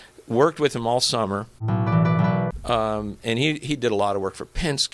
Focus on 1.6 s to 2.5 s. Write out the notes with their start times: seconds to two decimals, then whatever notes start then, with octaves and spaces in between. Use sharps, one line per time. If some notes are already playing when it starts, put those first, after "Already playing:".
Already playing: A2 E3
1.68 B1
1.86 B4 D5
1.92 E3
2.05 B4 D5
2.19 B1
2.24 B4 D5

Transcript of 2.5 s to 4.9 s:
Um, and he, he did a lot of work for Penske.